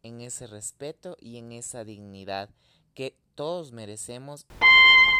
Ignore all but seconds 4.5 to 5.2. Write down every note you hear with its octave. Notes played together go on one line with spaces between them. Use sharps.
C6